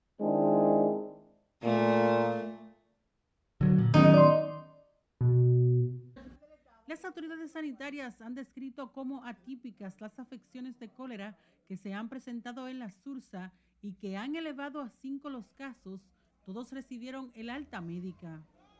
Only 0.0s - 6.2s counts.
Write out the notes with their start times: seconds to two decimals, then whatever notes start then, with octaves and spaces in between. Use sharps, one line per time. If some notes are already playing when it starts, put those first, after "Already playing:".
0.21 D#3 G#3 C4 D4 E4
1.64 A#2 A3
3.61 D3 F#3
3.78 A#2
3.94 A1 D#3 F#3 B3 C#4 D#4
4.14 D5 C6
5.21 B2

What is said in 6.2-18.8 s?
Las autoridades sanitarias han descrito como atípicas las afecciones de cólera que se han presentado en la Sursa y que han elevado a cinco los casos. Todos recibieron el alta médica.